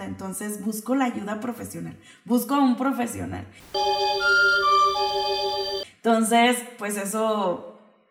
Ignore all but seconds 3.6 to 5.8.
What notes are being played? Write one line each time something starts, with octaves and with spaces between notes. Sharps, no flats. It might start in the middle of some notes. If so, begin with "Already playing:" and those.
G4 D5 G#5
G#5
F6
D6
G#5